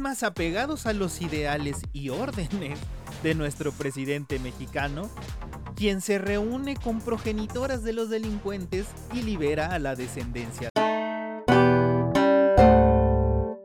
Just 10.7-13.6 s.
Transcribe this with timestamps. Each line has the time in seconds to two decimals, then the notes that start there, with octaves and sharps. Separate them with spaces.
10.76 A3 D#4
11.48 E2 B2 B3 G4
12.15 G3 C#4
12.57 C#2 G#2 A3 C5 F#5